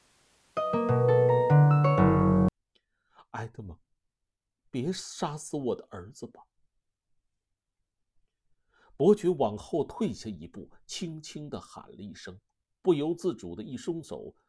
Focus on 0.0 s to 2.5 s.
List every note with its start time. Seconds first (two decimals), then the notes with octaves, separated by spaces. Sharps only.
0.57 D#5
0.73 A#3
0.89 B2
1.08 A4
1.29 A#5
1.50 D3
1.71 E6
1.84 C#5
1.97 F#1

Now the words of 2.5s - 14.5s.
：“埃德蒙。”别杀死我的儿子吧！伯爵往后退下一步，轻轻的喊了一声，不由自主的一松手，